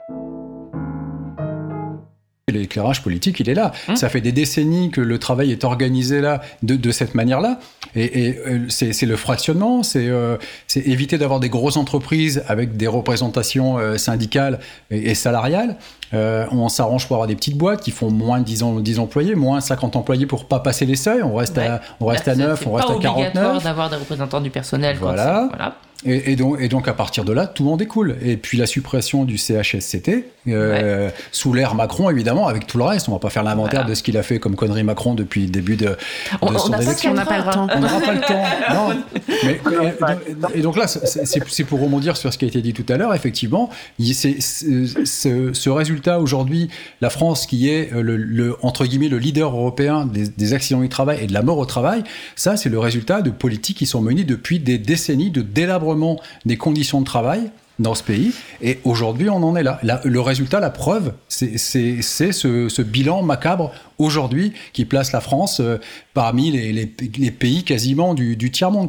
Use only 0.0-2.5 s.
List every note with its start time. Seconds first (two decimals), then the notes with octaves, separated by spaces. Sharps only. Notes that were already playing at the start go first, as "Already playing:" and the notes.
Already playing: E5
0.08 C2 C3 E3 A3
0.73 D#2 C#3 G#3 C4
1.37 G#2 D#3 F#3 A3 D#5
1.70 G#4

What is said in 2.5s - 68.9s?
Et l'éclairage politique, il est là. Hum. Ça fait des décennies que le travail est organisé là de, de cette manière-là. Et, euh, c'est le fractionnement, euh, c'est éviter d'avoir des grosses entreprises avec des représentations euh, syndicales et, salariales. On s'arrange pour avoir des petites boîtes qui font moins de 10, 10 employés, moins 50 employés pour pas passer les seuils. On reste à, on reste à 9, on reste à 49. d'avoir des représentants du personnel. Voilà. voilà. Et, donc, et, donc, à partir de là, tout en découle. Et puis la suppression du CHSCT, euh, sous l'ère Macron, évidemment, avec tout le reste. On va pas faire l'inventaire de ce qu'il a fait comme connerie Macron depuis le début de, on, son élection. On n'a pas le temps. On n'aura pas le temps. Non. Mais, et, donc là, c'est pour rebondir sur ce qui a été dit tout à l'heure. Effectivement, c'est ce, ce, résultat aujourd'hui, la France qui est euh, le, entre guillemets le leader européen des, accidents du travail et de la mort au travail, ça, c'est le résultat de politiques qui sont menées depuis des décennies de délabrement des conditions de travail dans ce pays. Et aujourd'hui, on en est là. le résultat, la preuve, c'est ce, ce, bilan macabre aujourd'hui qui place la France euh, parmi les, les, pays quasiment du, du tiers-monde.